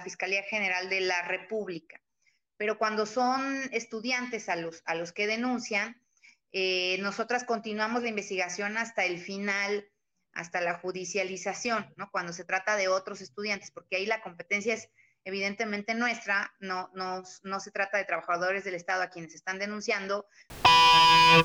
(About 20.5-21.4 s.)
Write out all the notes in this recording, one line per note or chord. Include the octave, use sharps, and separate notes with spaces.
E3 B4